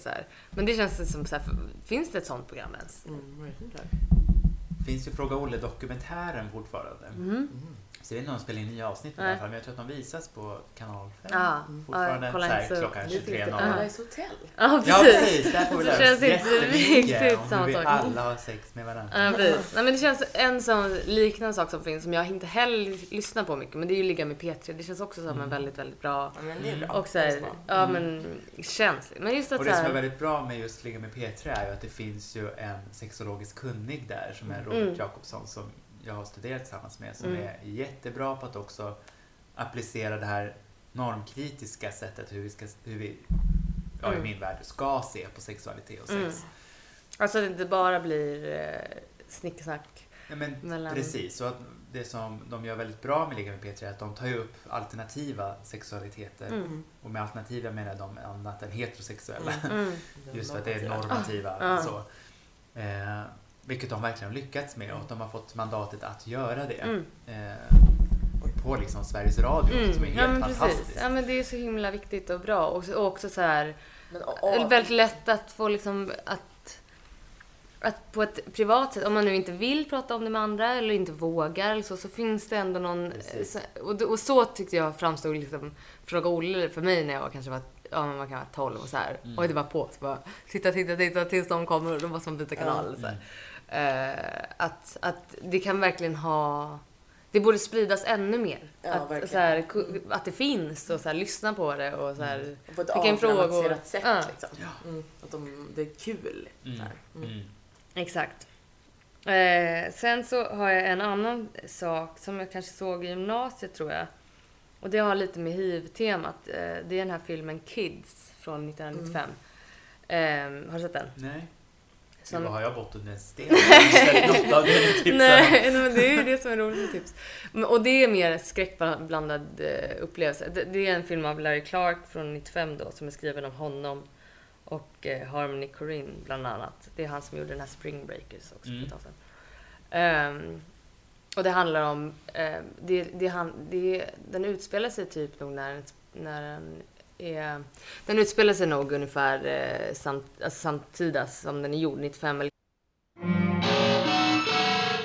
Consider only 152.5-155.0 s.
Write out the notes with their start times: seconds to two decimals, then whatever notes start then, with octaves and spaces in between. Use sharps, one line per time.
153.22 G2 F3
153.63 A#2 G#4 C#5 G5
154.05 D#4 F#5 E6
154.47 A4 A#4 F#5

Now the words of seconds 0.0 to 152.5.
Så här. Men det känns som så här, finns det ett sånt program ens? Mm. Finns ju Fråga Olle-dokumentären fortfarande. Mm. Så jag vet inte om de spelar in nya avsnitt i alla fall, men jag tror att de visas på kanal 5. Ja, Fortfarande ja, kolla så här, inte så- klockan Nu finns det 23.00. Paradise Hotel. Ja, Ja precis. precis, där får vi lära oss jättemycket om hur vi sak. alla har sex med varandra. Ja, precis. Nej, men det känns en sån liknande sak som finns som jag inte heller lyssnar på mycket, men det är ju ligga med P3. Det känns också som Mm. en väldigt, väldigt bra Ja, men det är bra. och så här, bra. ja Mm. men känsligt. Men just att Och så det som är väldigt bra med just Ligga med P3 är ju att det finns ju en sexologisk kunnig där som är Robert Mm. Jakobsson som jag har studerat tillsammans med som Mm. är jättebra på att också applicera det här normkritiska sättet hur vi, ska, hur vi ja, i Mm. min värld, ska se på sexualitet och sex. Mm. alltså att det inte bara blir eh, snicksnack. Ja, men Mellan- Precis, och att det som de gör väldigt bra med Ligga med P3 är att de tar ju upp alternativa sexualiteter. Mm. Och med alternativa menar de annat än heterosexuella. Mm. Just för att det är normativa. normativa. Ah. Så. Eh, vilket de verkligen har lyckats med och att de har fått mandatet att göra det. Mm. Eh, på liksom Sveriges Radio Mm. som är helt Ja men fantastiskt. precis. Ja men det är så himla viktigt och bra. Och, så- och också så här Men, och, och, väldigt lätt att få liksom att att på ett privat sätt, om man nu inte vill prata om det med andra eller inte vågar eller så, så finns det ändå någon... Så- Och, och så tyckte jag framstod liksom Fråga Olle för mig när jag var, kanske var, ja, men man kan vara 12 och så här. Mm. Och det var på, så bara titta, titta, titta tills de kommer och då måste man byta kanal. Så här. Eh, att, att det kan verkligen ha... Det borde spridas ännu mer. Ja, att, så här, att det finns och så här, lyssna på det och så här, på ett Vilken fråga. avdramatiserat sätt. Ja. Liksom. Mm. Att de, det är kul. Mm. Så här. Mm. Mm. Exakt. Eh, sen så har jag en annan sak som jag kanske såg i gymnasiet tror jag. Och det har lite med hiv-temat. Eh, det är den här filmen Kids från 1995. Eh, har du sett den? Nej. Som- Vad har jag bott under en sten? Nej, men det är ju det som är roligt med tips. Och det är mer skräckblandad eh, upplevelse. Det, är en film av Larry Clark från 95 då som är skriven av honom och eh, Harmony Korine bland annat. Det är han som gjorde den här Spring Breakers också Mm. Ehm, och det handlar om, eh, det, det, han- det, den utspelar sig typ nog när, när den är, den utspelar sig nog ungefär eh, samt, alltså samtida som den är gjord, 95 eller